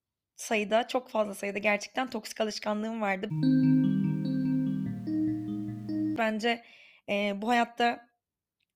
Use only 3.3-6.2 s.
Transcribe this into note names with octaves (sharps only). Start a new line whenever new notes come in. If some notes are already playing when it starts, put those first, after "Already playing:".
Already playing: D#3
C4
D#3
G3
D#3
C4
D#3
G3
A#2
D#4
A#2
G#3
A#2
D#4